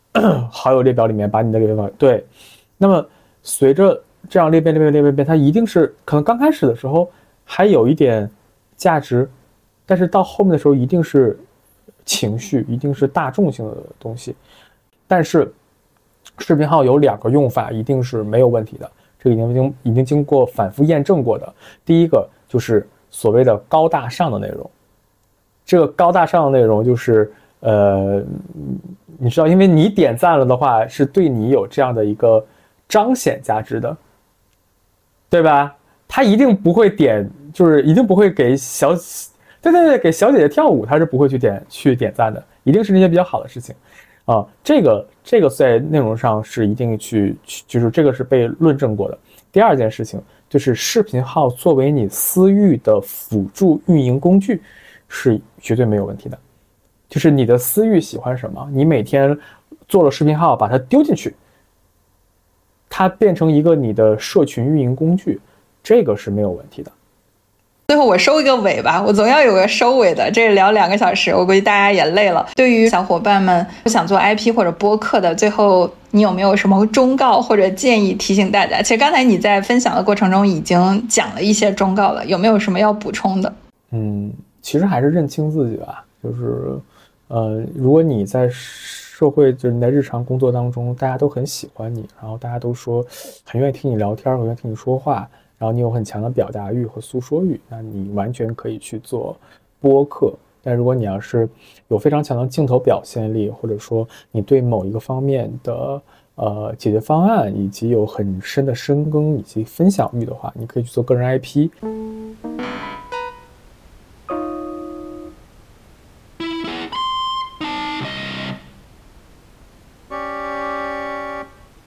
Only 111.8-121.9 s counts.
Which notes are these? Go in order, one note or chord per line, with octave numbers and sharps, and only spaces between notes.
A3 A4
A#3 D#4
C#2 G2 B3 B4
B5
B4 A#5
D#4 F4 C#5 D#6
E4
E4 G#4
B5 C6
D#4 A5
C2 D#5
C#4 G4 D5 C#6